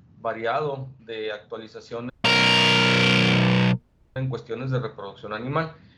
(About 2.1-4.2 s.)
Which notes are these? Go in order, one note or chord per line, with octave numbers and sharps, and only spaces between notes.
B1 A#4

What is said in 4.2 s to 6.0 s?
en cuestiones de reproducción animal.